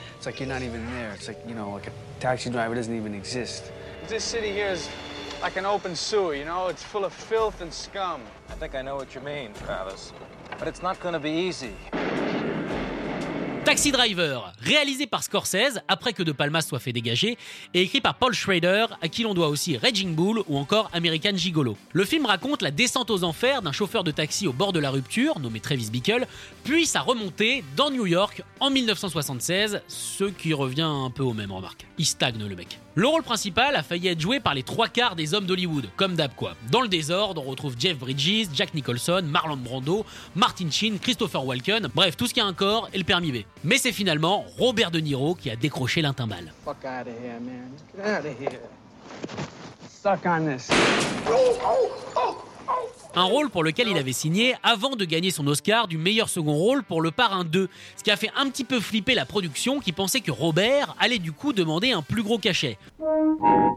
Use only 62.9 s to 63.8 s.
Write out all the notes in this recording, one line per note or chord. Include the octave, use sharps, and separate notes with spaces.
D#4
F#1 G2 B2 D#4 G#5 A#5